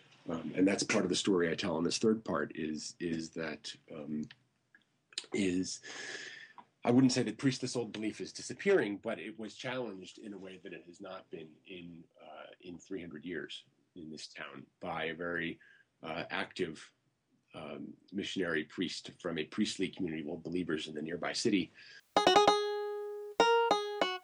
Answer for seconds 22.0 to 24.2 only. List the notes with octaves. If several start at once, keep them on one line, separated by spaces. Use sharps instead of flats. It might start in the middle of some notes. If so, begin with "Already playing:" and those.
G#4
F#4
G#4
G#4
A#4
G#4
F#4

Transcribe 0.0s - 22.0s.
Um, and that's part of the story I tell in this third part is is that um, is I wouldn't say that priestless old belief is disappearing, but it was challenged in a way that it has not been in uh, in 300 years in this town by a very uh, active um, missionary priest from a priestly community of old believers in the nearby city